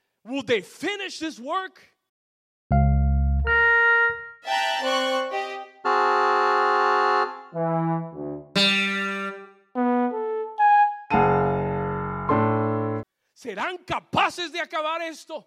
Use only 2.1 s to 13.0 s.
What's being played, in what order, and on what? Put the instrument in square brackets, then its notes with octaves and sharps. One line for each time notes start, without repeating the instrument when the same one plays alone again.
[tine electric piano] C#2 F5
[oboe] A#4 [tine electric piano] F6
[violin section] E5 G5 A5 A#5 F#6
C4 D5 C#6 F#6
G4 D#5
[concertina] C4 F#4 G#4 A5 F6
[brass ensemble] E3
D2
[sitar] G3
[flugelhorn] B3
A4
G#5
[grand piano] F#1 G#4 F5 F#5 A5 D#7
A2 D4 A4 C6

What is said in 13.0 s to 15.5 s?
¿Serán capaces de acabar esto?